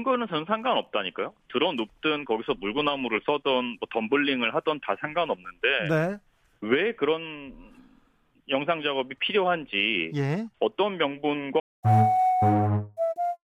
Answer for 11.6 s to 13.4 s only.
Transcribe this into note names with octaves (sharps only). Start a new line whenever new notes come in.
A2 F#5
G#2
E5
F5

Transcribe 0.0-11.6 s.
거는 전 상관없다니까요. 들어 눕든 거기서 물구나무를 써던 뭐 덤블링을 하던 다 상관없는데 네. 왜 그런 영상 작업이 필요한지 예. 어떤 명분과